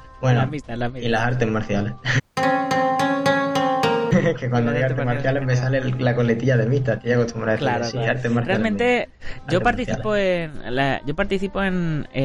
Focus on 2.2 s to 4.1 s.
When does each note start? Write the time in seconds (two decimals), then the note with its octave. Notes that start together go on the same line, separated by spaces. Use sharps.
2.37 C4
2.43 C#4
2.71 C4
2.99 C#4
3.26 C#4
3.55 C4
3.83 A#3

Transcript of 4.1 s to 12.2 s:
que cuando digo artes marciales, me sale la coletilla de mixtas. Estoy acostumbrado a decir claro, artes marciales. Realmente, yo participo, en, yo participo en,